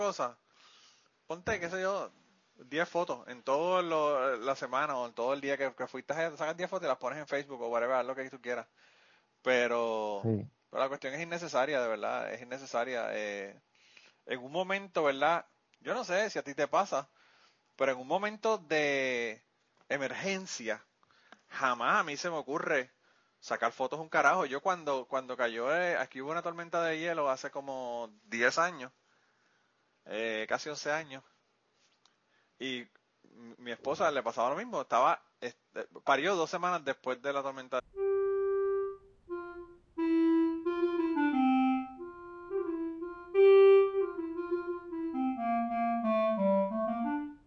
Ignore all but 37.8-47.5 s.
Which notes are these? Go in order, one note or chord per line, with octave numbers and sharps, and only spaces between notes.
G4
F4
E4
F4
F4
E4
D4
C4
F4
G4
F4
E4
F4
G4
G4
F4
E4
F4
F4
F4
E4
C4
A#3
A#3
A3
G3
A3
A#3
D4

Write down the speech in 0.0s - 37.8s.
cosas, ponte, qué sé yo, 10 fotos en toda la semana o en todo el día que, fuiste, sacas 10 fotos y las pones en Facebook o whatever, lo que tú quieras. Pero, pero la cuestión es innecesaria, de verdad, es innecesaria. Eh, en un momento, ¿verdad? Yo no sé si a ti te pasa, pero en un momento de emergencia, jamás a mí se me ocurre sacar fotos un carajo. Yo cuando, cuando cayó, eh, aquí hubo una tormenta de hielo hace como 10 años, eh, casi 11 años, y mi esposa le pasaba lo mismo, estaba, este, parió dos semanas después de la tormenta